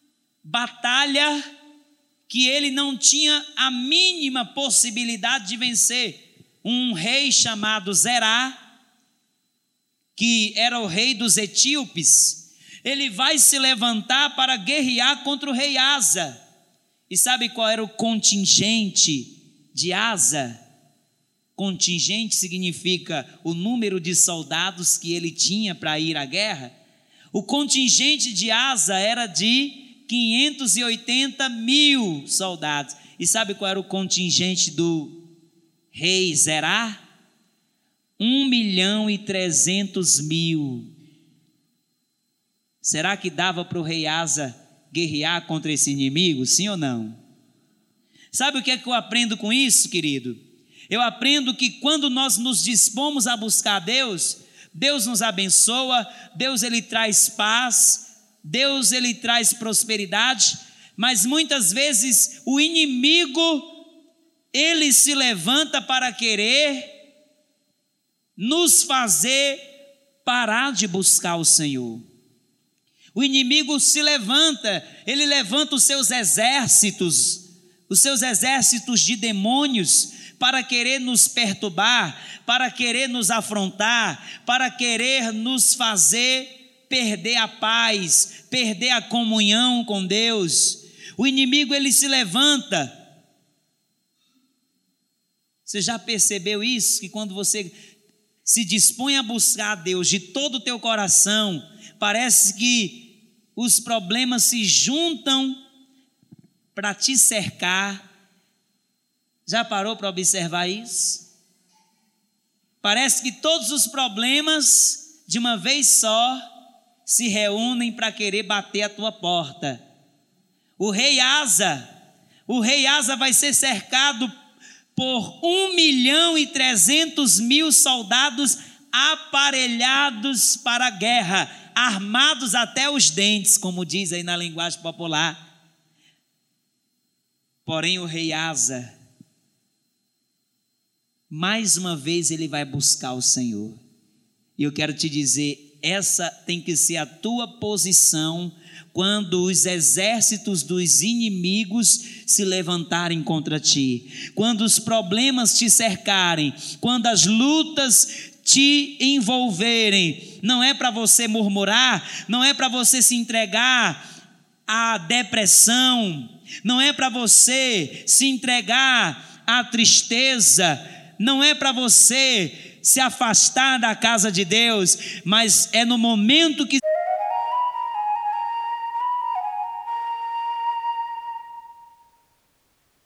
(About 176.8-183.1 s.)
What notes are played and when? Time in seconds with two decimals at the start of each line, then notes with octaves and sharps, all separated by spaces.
176.83 D#5
176.95 F5
177.07 F#5
177.18 G#5
177.30 A#5
177.51 B5
177.72 A#5
177.94 G#5
178.15 A#5
178.24 G#5
178.33 A#5
178.93 A#5
179.00 B5
179.21 A#5
179.35 F#5
179.42 G#5
179.63 A#5
179.85 A#5